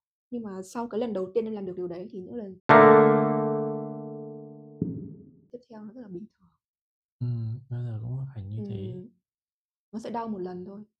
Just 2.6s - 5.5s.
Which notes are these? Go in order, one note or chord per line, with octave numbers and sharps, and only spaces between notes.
D3 A3 A#3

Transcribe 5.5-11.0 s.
tiếp theo nó rất là bình thường. Ừm, bao giờ cũng phải như thế. Ừm. Nó sẽ đau một lần thôi.